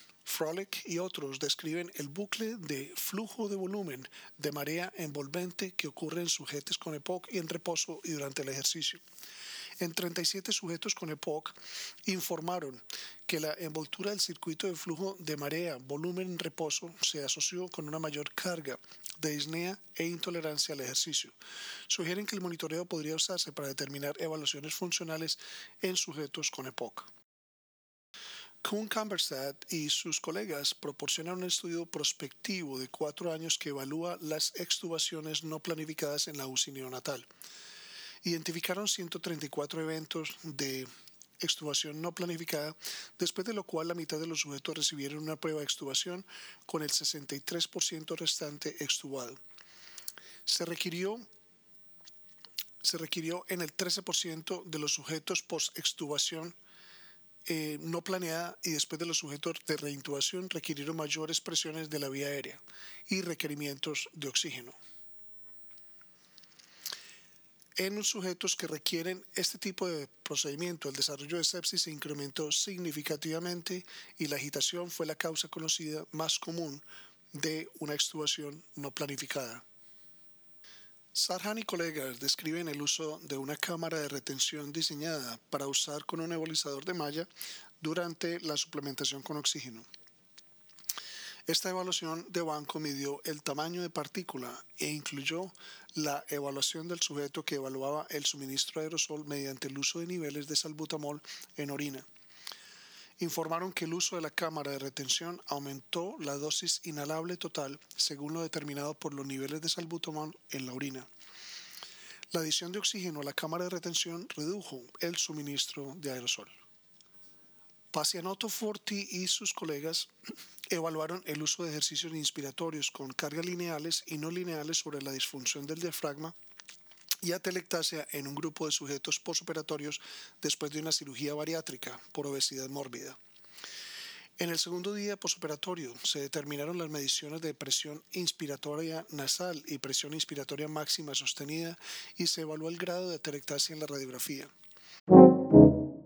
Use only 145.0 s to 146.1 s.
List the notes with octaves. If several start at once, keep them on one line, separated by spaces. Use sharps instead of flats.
G#2 D#3 F#3 C4
E2 C#3 E3 G#3 D#4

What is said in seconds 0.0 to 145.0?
Frolic y otros describen el bucle de flujo de volumen de marea envolvente que ocurre en sujetos con EPOC y en reposo y durante el ejercicio. En 37 sujetos con EPOC informaron que la envoltura del circuito de flujo de marea, volumen en reposo, se asoció con una mayor carga de disnea e intolerancia al ejercicio. Sugieren que el monitoreo podría usarse para determinar evaluaciones funcionales en sujetos con EPOC. Kuhn Kamberstadt y sus colegas proporcionan un estudio prospectivo de cuatro años que evalúa las extubaciones no planificadas en la UCI neonatal. Identificaron 134 eventos de extubación no planificada, después de lo cual la mitad de los sujetos recibieron una prueba de extubación con el 63% restante extubado. Se requirió se requirió en el 13% de los sujetos post-extubación eh, no planeada y después de los sujetos de reintubación requirieron mayores presiones de la vía aérea y requerimientos de oxígeno. En los sujetos que requieren este tipo de procedimiento, el desarrollo de sepsis se incrementó significativamente y la agitación fue la causa conocida más común de una extubación no planificada. Sarhan y colegas describen el uso de una cámara de retención diseñada para usar con un nebulizador de malla durante la suplementación con oxígeno. Esta evaluación de banco midió el tamaño de partícula e incluyó la evaluación del sujeto que evaluaba el suministro de aerosol mediante el uso de niveles de salbutamol en orina informaron que el uso de la cámara de retención aumentó la dosis inhalable total según lo determinado por los niveles de salbutamol en la orina. La adición de oxígeno a la cámara de retención redujo el suministro de aerosol. Pacianotto Forti y sus colegas evaluaron el uso de ejercicios inspiratorios con cargas lineales y no lineales sobre la disfunción del diafragma y atelectasia en un grupo de sujetos posoperatorios después de una cirugía bariátrica por obesidad mórbida. En el segundo día posoperatorio se determinaron las mediciones de presión inspiratoria nasal y presión inspiratoria máxima sostenida y se evaluó el grado de atelectasia en la radiografía.